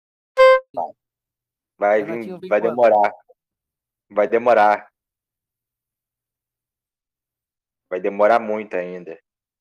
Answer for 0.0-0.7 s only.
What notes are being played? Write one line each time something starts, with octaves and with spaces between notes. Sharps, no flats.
C5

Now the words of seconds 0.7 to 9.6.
pai. Vai Renatinho vir, vem vai quando? demorar. Vai demorar. Vai demorar muito ainda.